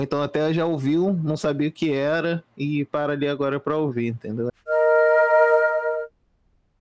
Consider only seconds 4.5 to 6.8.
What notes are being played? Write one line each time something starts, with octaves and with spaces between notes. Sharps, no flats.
A#4 D#5 F6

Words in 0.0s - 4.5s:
então até já ouviu, não sabia o que era e para ali agora para ouvir, entendeu?